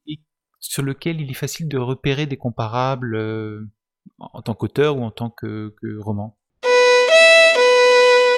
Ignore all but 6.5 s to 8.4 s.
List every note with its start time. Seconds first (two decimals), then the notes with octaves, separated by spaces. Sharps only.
6.65 B4
7.11 E5
7.58 B4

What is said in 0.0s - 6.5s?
et sur lequel il est facile de repérer des comparables euh, en tant qu'auteur ou en tant que, que roman?